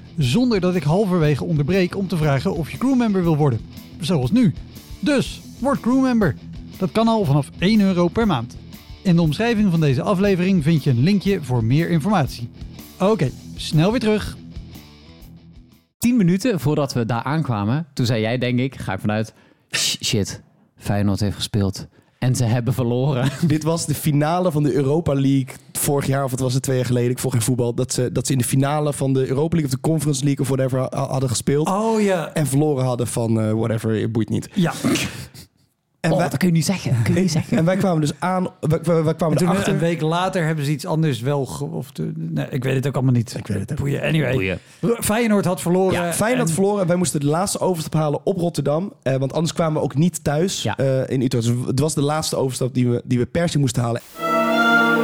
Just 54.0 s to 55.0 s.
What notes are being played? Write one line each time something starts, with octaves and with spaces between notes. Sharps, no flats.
E3 A#3 D4 E5
F5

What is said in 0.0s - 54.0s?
zonder dat ik halverwege onderbreek om te vragen of je crewmember wil worden. Zoals nu. Dus, word crewmember. Dat kan al vanaf 1 euro per maand. In de omschrijving van deze aflevering vind je een linkje voor meer informatie. Oké, snel weer terug. tien minuten voordat we daar aankwamen, toen zei jij, denk ik, ga ik vanuit, "Sh- shit, Feyenoord heeft gespeeld. En ze hebben verloren. Dit was de finale van de Europa League vorig jaar, of het was het twee jaar geleden, ik volg geen voetbal, dat ze, dat ze in de finale van de Europa League of de Conference League of whatever ha- hadden gespeeld. Oh ja. En verloren hadden van eh, whatever, het boeit niet. Ja. En, Oh, wij, dat kun je niet zeggen. Kun je niet zeggen. en wij kwamen dus aan, wij, wij, wij kwamen En toen erachter. een week later hebben ze iets anders wel... ge- Of de, nee, ik weet het ook allemaal niet. Ik weet het Boeien. Anyway. Boeien. Feyenoord had verloren. Ja, Feyenoord en- verloren. Wij moesten de laatste overstap halen op Rotterdam. Eh, want anders kwamen we ook niet thuis Ja. eh, in Utrecht. Dus het was de laatste overstap die we, die we per se moesten halen.